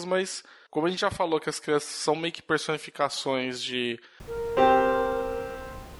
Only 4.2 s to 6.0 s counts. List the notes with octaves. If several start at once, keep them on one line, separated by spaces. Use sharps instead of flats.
A#4
C4 G4